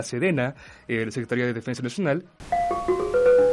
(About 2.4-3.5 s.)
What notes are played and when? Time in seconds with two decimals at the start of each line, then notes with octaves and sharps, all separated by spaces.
2.52 F5
2.71 G4
2.88 F#4
3.00 G#4
3.14 B4
3.26 B4
3.38 D4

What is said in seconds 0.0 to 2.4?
Sedena, eh, la Secretaría de Defensa Nacional,